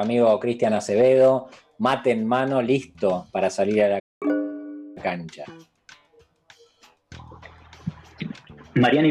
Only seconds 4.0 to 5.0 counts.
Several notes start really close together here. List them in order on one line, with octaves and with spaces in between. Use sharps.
G#4 D4 D#5 C5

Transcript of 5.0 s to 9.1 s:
cancha. Mariani